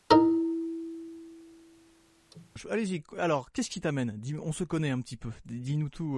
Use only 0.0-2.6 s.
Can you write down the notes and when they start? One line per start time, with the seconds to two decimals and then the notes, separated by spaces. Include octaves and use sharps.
0.11 D#4 E4 A#4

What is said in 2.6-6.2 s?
Je- Allez-y. Alors, qu'est-ce qui t'amène? On se connaît un petit peu. Dis-nous tout.